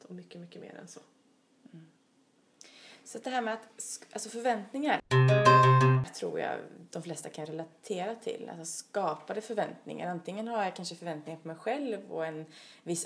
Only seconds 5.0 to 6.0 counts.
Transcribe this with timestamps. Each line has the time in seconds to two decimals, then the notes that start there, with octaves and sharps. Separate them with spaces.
5.11 C3
5.28 G#3
5.45 C3 C5
5.63 C3
5.81 C3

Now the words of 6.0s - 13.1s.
tror jag de flesta kan relatera till. Alltså skapade förväntningar. Antingen har jag kanske förväntningar på mig själv och en viss